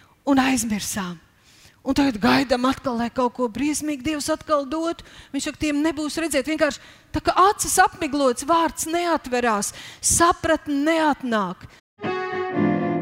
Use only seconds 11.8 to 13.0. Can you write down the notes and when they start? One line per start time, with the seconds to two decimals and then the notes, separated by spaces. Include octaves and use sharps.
12.01 F#4 G#4
12.53 G#2 B2 E3 C4 D4 F4